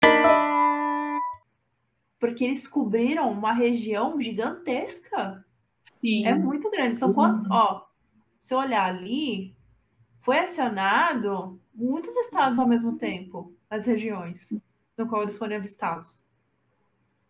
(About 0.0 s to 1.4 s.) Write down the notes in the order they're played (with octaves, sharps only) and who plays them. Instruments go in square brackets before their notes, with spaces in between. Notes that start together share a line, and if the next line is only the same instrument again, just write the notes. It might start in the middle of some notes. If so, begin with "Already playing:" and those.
[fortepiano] A#3 D#4 [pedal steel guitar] D4 [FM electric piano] B5
[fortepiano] D#5 E5